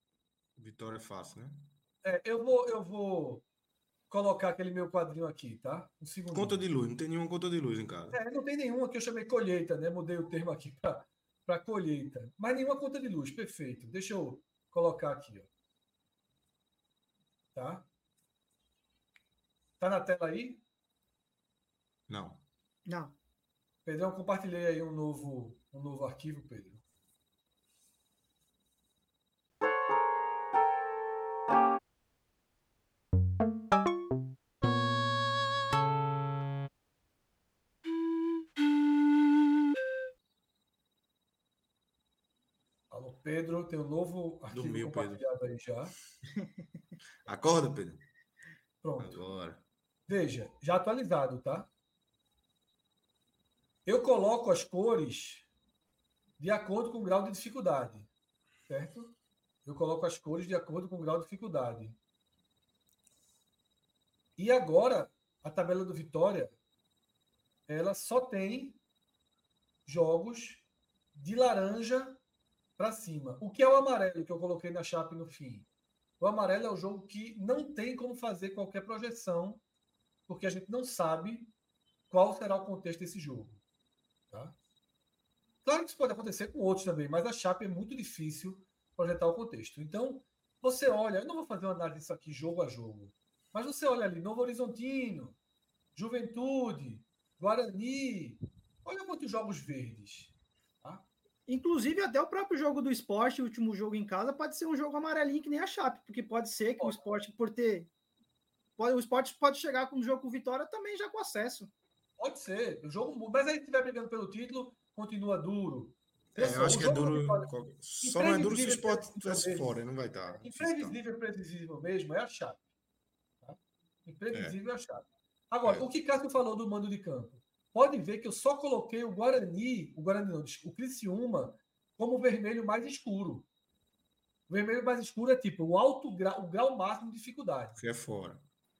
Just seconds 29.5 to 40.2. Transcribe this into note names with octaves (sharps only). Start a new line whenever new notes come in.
A4 C5 C#5 F#5
G#4 A#4
A4 A#4 G5
A#3 C#4 G4
F#2
A3 A#3
G3 D#5 G#5 D6 E6 G#6
F4 C#6
C3
A#2 B3 C#5
C#3 A4
E4
D4
C5